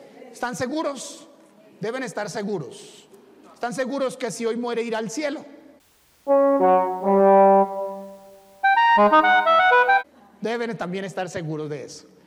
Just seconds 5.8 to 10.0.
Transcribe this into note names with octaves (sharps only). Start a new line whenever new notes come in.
C#4
F#3
G3
G5
A#5
G#3
D#4
F#5
E5
F#5
B4
G5